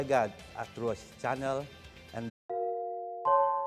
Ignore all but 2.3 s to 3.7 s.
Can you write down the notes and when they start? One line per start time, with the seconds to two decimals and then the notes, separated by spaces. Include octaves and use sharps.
2.50 F#4 A#4 F5
3.25 C#5 A5 C6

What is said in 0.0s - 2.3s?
God through His channel and